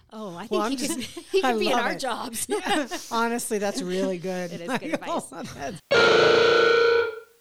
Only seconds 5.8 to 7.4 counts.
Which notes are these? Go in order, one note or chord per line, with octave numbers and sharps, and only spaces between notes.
A4 A#4 C#5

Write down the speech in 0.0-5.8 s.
Oh, I think well, he, just, could, he could be in our it. jobs. yeah. Honestly, that's really good. it is good advice.